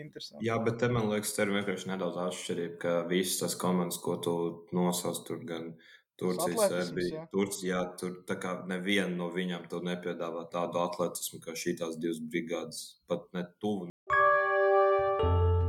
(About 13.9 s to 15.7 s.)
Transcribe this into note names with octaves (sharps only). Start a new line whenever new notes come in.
G4 D5 C#6 D6 G#6
F2 A4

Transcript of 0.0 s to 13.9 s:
interesanti. Jā, bet te man liekas, te ir vienkārši nedaudz atšķirība, ka visas tās komandas, ko tu nosauc, tur gan Turcija, Serbija. Turcija, tur tā kā neviena no viņām to nepiedāvā tādu atletismu, kā šīs divas brigādes. Pat ne tuvu